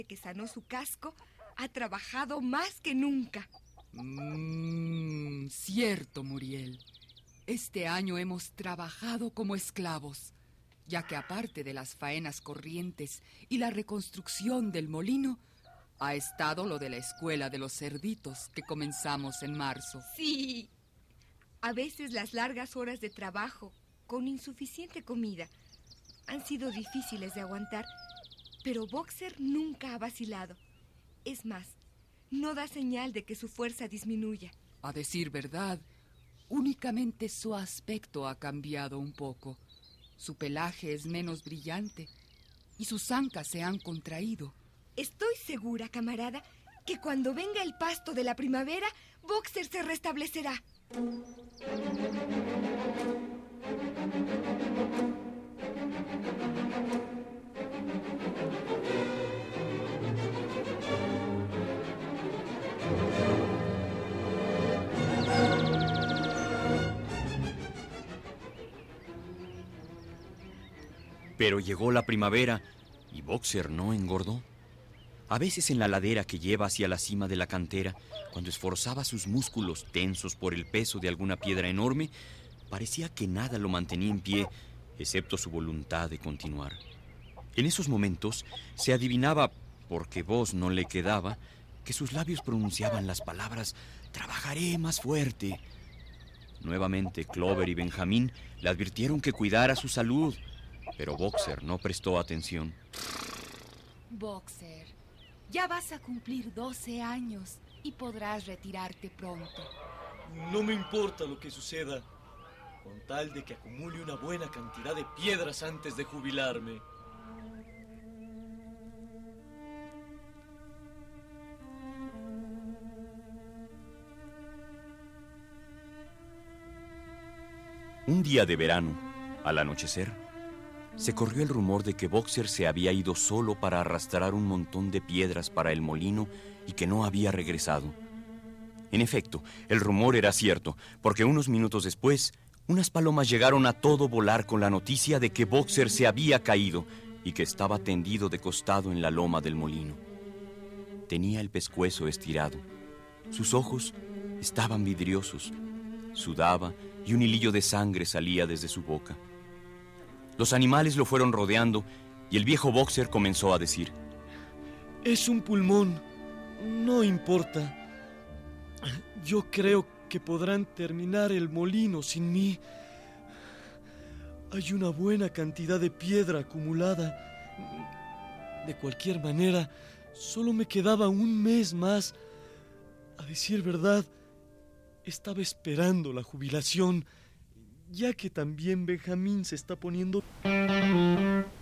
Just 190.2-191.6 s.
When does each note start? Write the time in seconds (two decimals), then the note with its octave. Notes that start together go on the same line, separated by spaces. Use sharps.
190.45 G3
190.69 G3
190.82 G3
190.92 F3
191.17 G3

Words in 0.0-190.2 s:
que sanó su casco, ha trabajado más que nunca. Mmm, cierto, Muriel. Este año hemos trabajado como esclavos, ya que aparte de las faenas corrientes y la reconstrucción del molino, ha estado lo de la escuela de los cerditos que comenzamos en marzo. Sí. A veces las largas horas de trabajo, con insuficiente comida, han sido difíciles de aguantar, pero Boxer nunca ha vacilado. Es más, no da señal de que su fuerza disminuya. A decir verdad, únicamente su aspecto ha cambiado un poco. Su pelaje es menos brillante y sus ancas se han contraído. Estoy segura, camarada, que cuando venga el pasto de la primavera, Boxer se restablecerá. Pero llegó la primavera y Boxer no engordó. A veces en la ladera que lleva hacia la cima de la cantera, cuando esforzaba sus músculos tensos por el peso de alguna piedra enorme, parecía que nada lo mantenía en pie, excepto su voluntad de continuar. En esos momentos se adivinaba, porque voz no le quedaba, que sus labios pronunciaban las palabras Trabajaré más fuerte. Nuevamente Clover y Benjamín le advirtieron que cuidara su salud, pero Boxer no prestó atención. Boxer, ya vas a cumplir 12 años y podrás retirarte pronto. No me importa lo que suceda, con tal de que acumule una buena cantidad de piedras antes de jubilarme. Un día de verano, al anochecer, se corrió el rumor de que Boxer se había ido solo para arrastrar un montón de piedras para el molino y que no había regresado. En efecto, el rumor era cierto, porque unos minutos después, unas palomas llegaron a todo volar con la noticia de que Boxer se había caído y que estaba tendido de costado en la loma del molino. Tenía el pescuezo estirado. Sus ojos estaban vidriosos. Sudaba y un hilillo de sangre salía desde su boca. Los animales lo fueron rodeando y el viejo boxer comenzó a decir, Es un pulmón, no importa. Yo creo que podrán terminar el molino sin mí. Hay una buena cantidad de piedra acumulada. De cualquier manera, solo me quedaba un mes más. A decir verdad, estaba esperando la jubilación, ya que también Benjamín se está poniendo